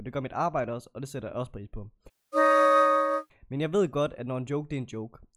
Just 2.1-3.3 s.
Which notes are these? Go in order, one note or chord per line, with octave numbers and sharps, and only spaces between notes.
D#4 C#5 D#6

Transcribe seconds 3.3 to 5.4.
Men jeg ved godt, at når en joke, det er en joke.